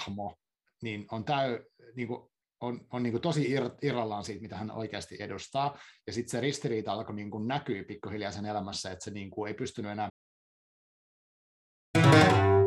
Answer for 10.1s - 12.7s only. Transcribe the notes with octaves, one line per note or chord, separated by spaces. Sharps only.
E3
C#3
D#3
F#2
G2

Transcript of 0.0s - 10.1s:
niin on, täy, niin kuin, on, on niin kuin tosi ir, irrallaan siitä, mitä hän oikeasti edustaa, ja sitten se ristiriita alkoi niin kuin näkyä pikkuhiljaa sen elämässä, että se niin kuin ei pystynyt enää